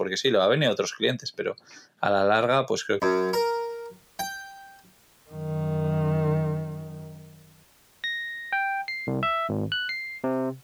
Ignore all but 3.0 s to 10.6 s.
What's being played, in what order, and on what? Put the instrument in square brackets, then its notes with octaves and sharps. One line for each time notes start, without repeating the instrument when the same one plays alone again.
[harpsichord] F#2
A#4
G5
[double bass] F#2 D#3
[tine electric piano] A#6
G5
C7
C2
E5
G#1
F#6
C7
C3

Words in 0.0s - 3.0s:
porque sí, le va a venir a otros clientes, pero a la larga, pues creo